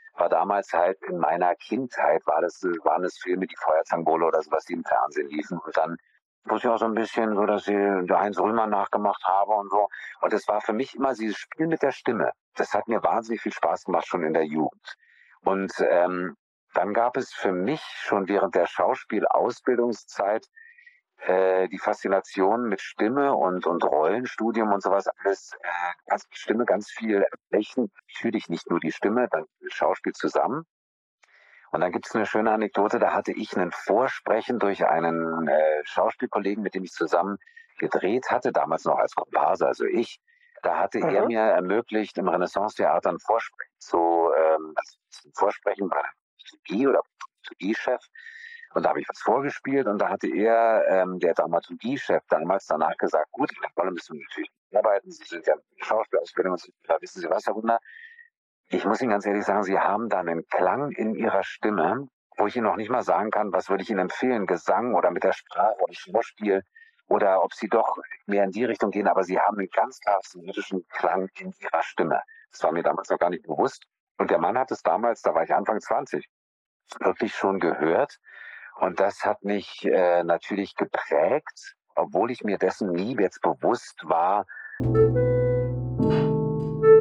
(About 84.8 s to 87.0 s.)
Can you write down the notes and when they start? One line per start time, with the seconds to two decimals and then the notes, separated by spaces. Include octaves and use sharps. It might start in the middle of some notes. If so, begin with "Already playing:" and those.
Already playing: B1 B2 A3 C4 E4
84.94 A4
85.15 B4
85.98 C3 D#3 A3 D#4
86.82 A4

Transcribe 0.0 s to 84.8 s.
war damals halt in meiner Kindheit, war das, waren es Filme, die Feuerzangenbowle oder sowas, die im Fernsehen liefen. Und dann wusste ich auch so ein bisschen so, dass ich der Heinz Rühmann nachgemacht habe und so. Und es war für mich immer dieses Spiel mit der Stimme. Das hat mir wahnsinnig viel Spaß gemacht, schon in der Jugend. Und ähm, dann gab es für mich schon während der Schauspielausbildungszeit äh, die Faszination mit Stimme und, und Rollenstudium und sowas alles, äh, ganz Stimme, ganz viel Erbrechen. Natürlich nicht nur die Stimme, dann Schauspiel zusammen. Und dann gibt es eine schöne Anekdote, da hatte ich einen Vorsprechen durch einen äh, Schauspielkollegen, mit dem ich zusammen gedreht hatte, damals noch als Komparse, also ich. Da hatte mhm. er mir ermöglicht, im Renaissance-Theater ein Vorsprechen zu, ähm, also ein Vorsprechen bei einem Dramaturgie oder Dramaturgiechef. Und da habe ich was vorgespielt und da hatte er, ähm, der Dramaturgiechef, damals danach gesagt, gut, in der Rolle müssen wir natürlich arbeiten, Sie sind ja Schauspielausbildung, da wissen Sie was, Herr Wunder, ich muss Ihnen ganz ehrlich sagen, Sie haben da einen Klang in Ihrer Stimme, wo ich Ihnen noch nicht mal sagen kann, was würde ich Ihnen empfehlen, Gesang oder mit der Sprache oder Schauspiel oder ob Sie doch mehr in die Richtung gehen, aber Sie haben einen ganz klaren symmetrischen Klang in Ihrer Stimme. Das war mir damals noch gar nicht bewusst. Und der Mann hat es damals, da war ich Anfang 20, wirklich schon gehört. Und das hat mich äh, natürlich geprägt, obwohl ich mir dessen nie jetzt bewusst war,